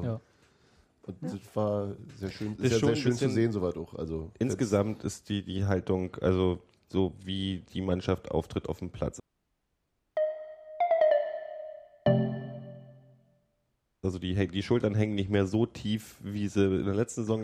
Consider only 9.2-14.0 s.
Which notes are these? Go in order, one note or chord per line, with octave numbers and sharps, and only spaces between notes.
D#5
F5
E5
D#5
D5
C3 F3 A3 C4 D5